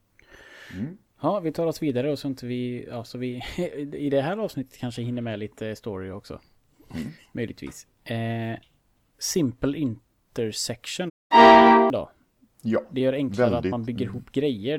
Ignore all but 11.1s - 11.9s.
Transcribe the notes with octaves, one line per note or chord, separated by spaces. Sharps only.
A#3 E4 G4 A#5